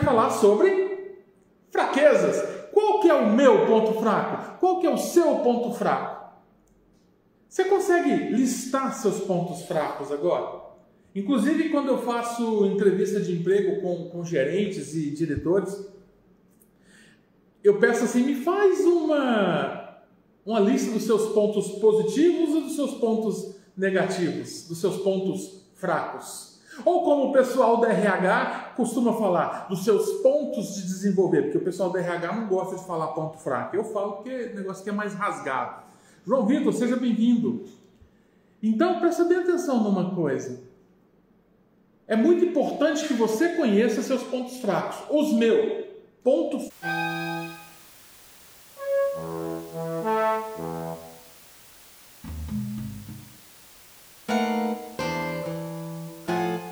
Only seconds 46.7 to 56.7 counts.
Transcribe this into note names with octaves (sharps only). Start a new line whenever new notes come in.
E3 G5 G#5 D#6
C#5
E2
E3
A3
E2
D#2 C4
B2 G#3
G#1 C3
D#4
A3 A#3 D#4 B4 F5 F#5
E2 B2 D4 C5
E3
A2 F3 F4 A4 F#5 G#5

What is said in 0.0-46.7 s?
falar sobre fraquezas. Qual que é o meu ponto fraco? Qual que é o seu ponto fraco? Você consegue listar seus pontos fracos agora? Inclusive, quando eu faço entrevista de emprego com, com gerentes e diretores, eu peço assim: me faz uma, uma lista dos seus pontos positivos e dos seus pontos negativos, dos seus pontos fracos. Ou como o pessoal da RH costuma falar, dos seus pontos de desenvolver, porque o pessoal da RH não gosta de falar ponto fraco. Eu falo porque o negócio que é mais rasgado. João Vitor, seja bem-vindo. Então, presta bem atenção numa coisa. É muito importante que você conheça seus pontos fracos. Os meus pontos